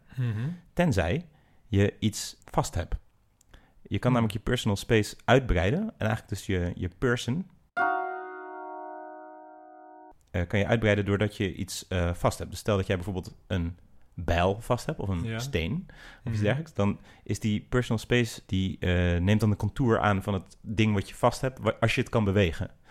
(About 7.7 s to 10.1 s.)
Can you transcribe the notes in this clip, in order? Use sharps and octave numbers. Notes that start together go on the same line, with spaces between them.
D#4 F#4 F5